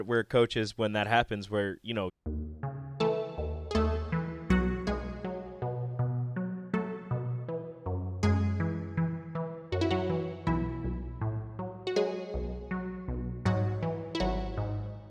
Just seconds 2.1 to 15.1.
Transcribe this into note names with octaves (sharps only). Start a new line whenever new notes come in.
D#2
C#3
E3 A3 A4
D#2
G#4
D#2 A3 A4
E3
B1 F#3 F#4
B1 G#3 G#4
F#3
B2
B2
F#3
F#3 A3 A4
B2
E3
F#2
F#2 G#3 G#4
E3
E3
E3
F#2 F#4
E4
F#3 F#4
E3
B1 E3 E4
B1
A2
F#3
F#4
F#3 G#3 G#4
B1
F#3
B1
G#2 F#3 F#4
E3
E4
G#1 F#3 F#4
G#2